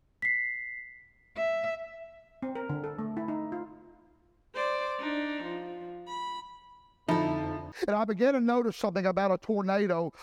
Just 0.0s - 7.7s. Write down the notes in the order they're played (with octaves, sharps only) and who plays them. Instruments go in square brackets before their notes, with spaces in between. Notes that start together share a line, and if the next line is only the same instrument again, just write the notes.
[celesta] B6 C7
[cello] E5
[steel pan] C4
A#4
D3
A4
A3
E4
D#4
F4
[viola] C5 D5
D4 D#4
F3
B5
[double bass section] F2 D3 [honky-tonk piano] F3 [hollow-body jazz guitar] D#4 A4 [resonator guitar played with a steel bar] E4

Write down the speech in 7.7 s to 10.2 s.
And I began to notice something about a tornado.